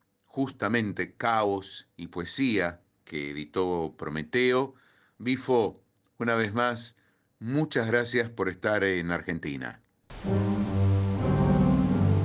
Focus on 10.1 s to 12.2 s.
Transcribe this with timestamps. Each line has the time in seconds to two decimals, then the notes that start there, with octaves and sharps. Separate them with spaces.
10.25 G#2 G3
10.64 G2
11.19 G1 C2 G#2 C3 F#3 C4
11.87 E2 G2 D3